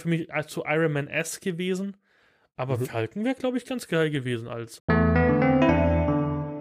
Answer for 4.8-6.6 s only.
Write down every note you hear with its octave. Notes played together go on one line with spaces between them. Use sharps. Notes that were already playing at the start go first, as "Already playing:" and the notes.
E2 A3
B3
D3
C4
E4
E2 D4
D3